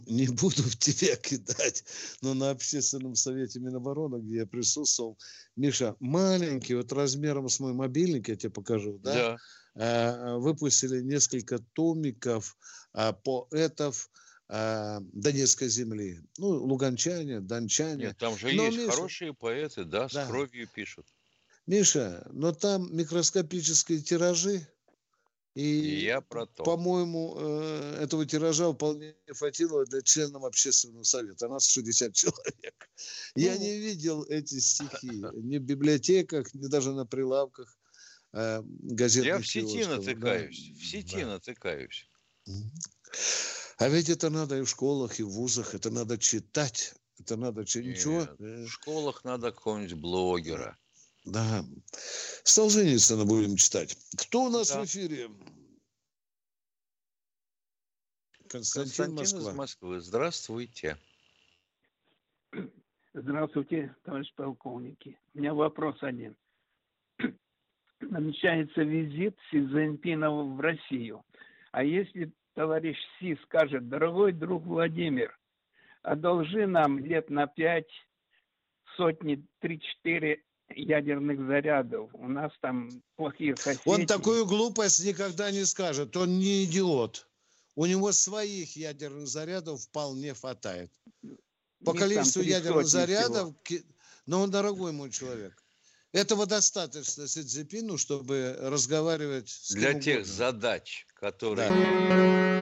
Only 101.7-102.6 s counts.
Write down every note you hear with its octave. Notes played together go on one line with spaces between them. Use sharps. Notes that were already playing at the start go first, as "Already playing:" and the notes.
Already playing: F#3 G#3
F#3
F#3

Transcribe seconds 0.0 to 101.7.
не буду в тебя кидать, но на общественном совете Минобороны, где я присутствовал, Миша, маленький, вот размером с мой мобильник, я тебе покажу, да, да. выпустили несколько томиков а, поэтов а, Донецкой земли. Ну, луганчане, дончане. Нет, там же но, есть Миша, хорошие поэты, да, с да. кровью пишут. Миша, но там микроскопические тиражи, и, я про то. По-моему, э, этого тиража вполне хватило для членов общественного совета. Нас 60 человек. Ну, я не видел эти стихи ни в библиотеках, ни даже на прилавках э, газетных Я в сети натыкаюсь. Да. В сети да. натыкаюсь. А ведь это надо и в школах, и в вузах. Это надо читать. Это надо читать. Ничего. В школах надо какого-нибудь блогера. Да. Солженицына будем читать. Кто у нас да. в эфире? Константин, Константин Москва. из Москвы. Здравствуйте. Здравствуйте, товарищ полковники. У меня вопрос один. Намечается визит Си Цзиньпина в Россию. А если товарищ Си скажет, дорогой друг Владимир, одолжи нам лет на пять сотни, три-четыре ядерных зарядов. У нас там плохие соседи. Он такую глупость никогда не скажет. Он не идиот. У него своих ядерных зарядов вполне хватает. По Них количеству ядерных зарядов... Всего. Но он дорогой мой человек. Этого достаточно Си Цзепину, чтобы разговаривать с Для тех угодно. задач, которые